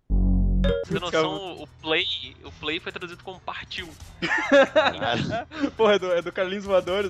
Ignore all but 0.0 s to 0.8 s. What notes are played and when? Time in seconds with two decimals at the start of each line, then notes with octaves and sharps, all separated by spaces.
0.10 F#1
0.64 A#4 C#5